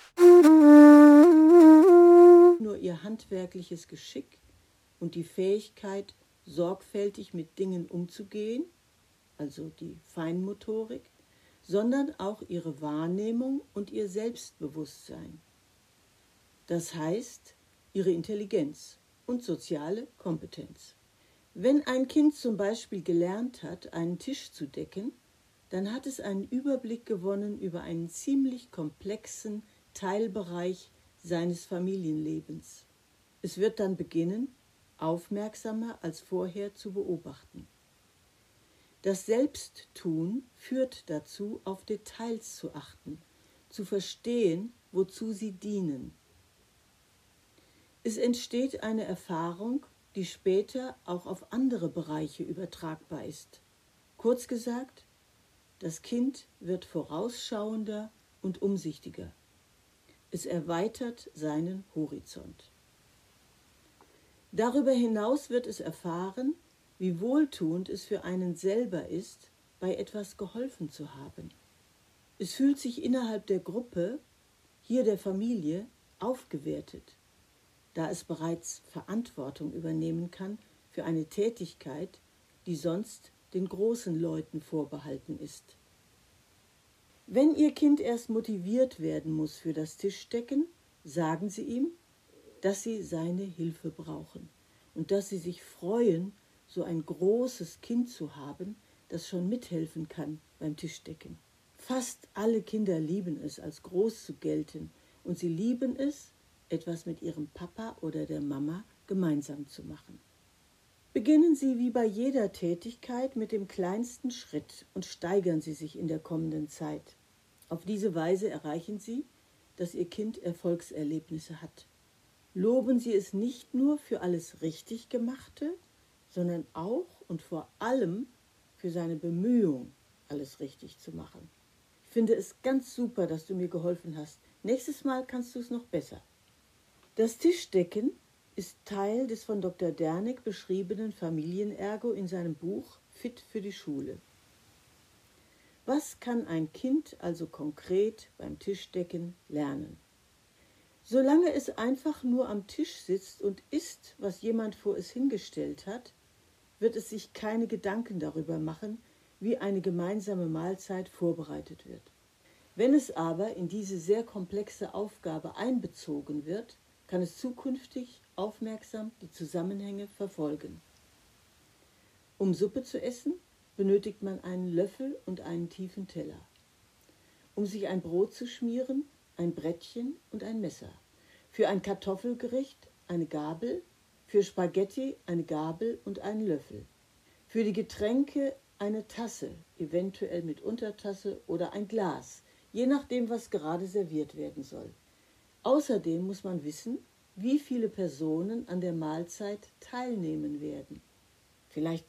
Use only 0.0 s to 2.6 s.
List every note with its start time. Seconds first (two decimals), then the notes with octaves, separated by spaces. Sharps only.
0.19 F4
0.43 D4
0.47 D#4
0.61 D4
1.24 F4
1.32 D#4
1.50 F4
1.61 D#4
1.83 G4
1.89 F4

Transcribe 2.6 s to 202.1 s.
nur ihr handwerkliches Geschick und die Fähigkeit, sorgfältig mit Dingen umzugehen, also die Feinmotorik, sondern auch ihre Wahrnehmung und ihr Selbstbewusstsein. Das heißt, ihre Intelligenz und soziale Kompetenz. Wenn ein Kind zum Beispiel gelernt hat, einen Tisch zu decken, dann hat es einen Überblick gewonnen über einen ziemlich komplexen Teilbereich seines Familienlebens. Es wird dann beginnen, aufmerksamer als vorher zu beobachten. Das Selbsttun führt dazu, auf Details zu achten, zu verstehen, wozu sie dienen. Es entsteht eine Erfahrung, die später auch auf andere Bereiche übertragbar ist. Kurz gesagt, das Kind wird vorausschauender und umsichtiger. Es erweitert seinen Horizont. Darüber hinaus wird es erfahren, wie wohltuend es für einen selber ist, bei etwas geholfen zu haben. Es fühlt sich innerhalb der Gruppe, hier der Familie, aufgewertet da es bereits Verantwortung übernehmen kann für eine Tätigkeit, die sonst den großen Leuten vorbehalten ist. Wenn Ihr Kind erst motiviert werden muss für das Tischdecken, sagen Sie ihm, dass Sie seine Hilfe brauchen und dass Sie sich freuen, so ein großes Kind zu haben, das schon mithelfen kann beim Tischdecken. Fast alle Kinder lieben es, als groß zu gelten, und sie lieben es, etwas mit Ihrem Papa oder der Mama gemeinsam zu machen. Beginnen Sie wie bei jeder Tätigkeit mit dem kleinsten Schritt und steigern Sie sich in der kommenden Zeit. Auf diese Weise erreichen Sie, dass Ihr Kind Erfolgserlebnisse hat. Loben Sie es nicht nur für alles richtig gemachte, sondern auch und vor allem für seine Bemühung, alles richtig zu machen. Ich finde es ganz super, dass du mir geholfen hast. Nächstes Mal kannst du es noch besser. Das Tischdecken ist Teil des von Dr. Derneck beschriebenen Familienergo in seinem Buch Fit für die Schule. Was kann ein Kind also konkret beim Tischdecken lernen? Solange es einfach nur am Tisch sitzt und isst, was jemand vor es hingestellt hat, wird es sich keine Gedanken darüber machen, wie eine gemeinsame Mahlzeit vorbereitet wird. Wenn es aber in diese sehr komplexe Aufgabe einbezogen wird, kann es zukünftig aufmerksam die Zusammenhänge verfolgen. Um Suppe zu essen, benötigt man einen Löffel und einen tiefen Teller. Um sich ein Brot zu schmieren, ein Brettchen und ein Messer. Für ein Kartoffelgericht eine Gabel, für Spaghetti eine Gabel und einen Löffel. Für die Getränke eine Tasse, eventuell mit Untertasse oder ein Glas, je nachdem, was gerade serviert werden soll. Außerdem muss man wissen, wie viele Personen an der Mahlzeit teilnehmen werden. Vielleicht